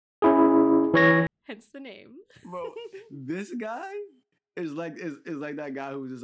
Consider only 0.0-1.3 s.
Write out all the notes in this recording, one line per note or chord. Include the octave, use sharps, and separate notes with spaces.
C#4 E4 G#4
E3 C#5 A#6